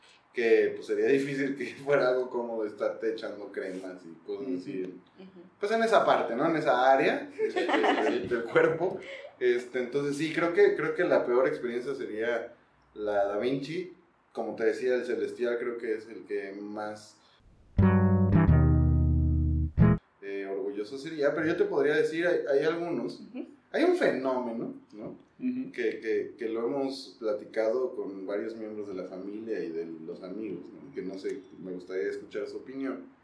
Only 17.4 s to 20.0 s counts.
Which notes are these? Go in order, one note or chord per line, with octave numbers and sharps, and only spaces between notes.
G2 F#3
G2 E3
D#2 B2 D#3
D1 A#2 E3 G#3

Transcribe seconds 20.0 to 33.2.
eh, orgulloso sería. Pero yo te podría decir, hay, hay algunos. Hay un fenómeno, ¿no? Que, que, que lo hemos platicado con varios miembros de la familia y de los amigos, ¿no? Que no sé, me gustaría escuchar su opinión.